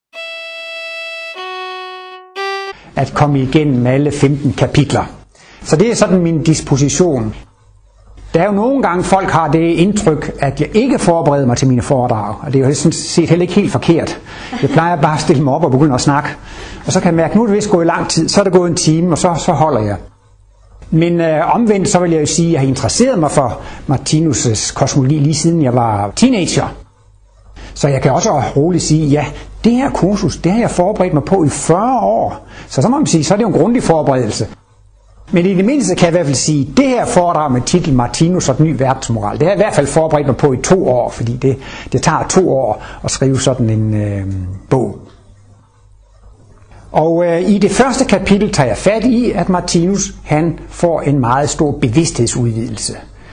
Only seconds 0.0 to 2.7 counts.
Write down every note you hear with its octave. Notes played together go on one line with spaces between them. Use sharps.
E5
F#4
G4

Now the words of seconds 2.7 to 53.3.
at komme igennem alle 15 kapitler. Så det er sådan min disposition. Der er jo nogle gange, folk har det indtryk, at jeg ikke forbereder mig til mine foredrag. Og det er jo sådan set heller ikke helt forkert. Jeg plejer bare at stille mig op og begynde at snakke. Og så kan jeg mærke, at nu er det vist gået lang tid. Så er det gået en time, og så, så holder jeg. Men øh, omvendt så vil jeg jo sige, at jeg har interesseret mig for Martinus' kosmologi lige siden jeg var teenager. Så jeg kan også roligt sige, ja, det her kursus, det har jeg forberedt mig på i 40 år. Så så må man sige, så er det jo en grundig forberedelse. Men i det mindste kan jeg i hvert fald sige, at det her foredrag med titel Martinus og den nye verdensmoral, det har jeg i hvert fald forberedt mig på i to år, fordi det, det tager to år at skrive sådan en øh, bog. Og øh, i det første kapitel tager jeg fat i, at Martinus han får en meget stor bevidsthedsudvidelse.